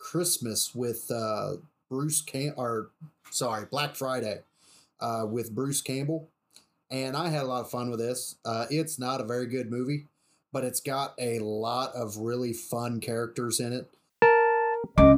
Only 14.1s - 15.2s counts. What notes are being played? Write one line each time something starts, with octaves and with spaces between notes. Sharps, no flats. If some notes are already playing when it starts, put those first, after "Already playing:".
A#4 A5
C#2 D#5 D6